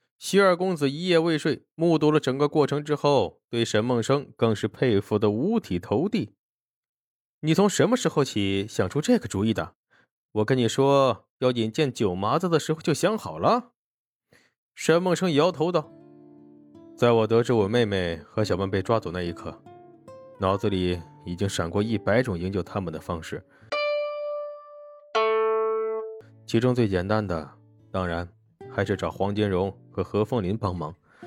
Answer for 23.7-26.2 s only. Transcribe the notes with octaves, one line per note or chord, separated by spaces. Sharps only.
D5
A3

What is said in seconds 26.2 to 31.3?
其中最简单的，当然还是找黄金荣和何凤林帮忙。